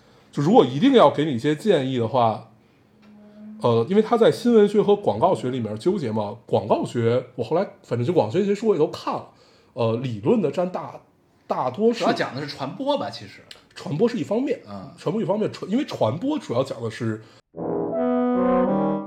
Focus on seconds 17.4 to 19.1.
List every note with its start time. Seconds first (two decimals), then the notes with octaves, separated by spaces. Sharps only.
17.56 A#1 E2
17.91 B3 E5
18.35 F#3 C5
18.66 D#3 G3 C#4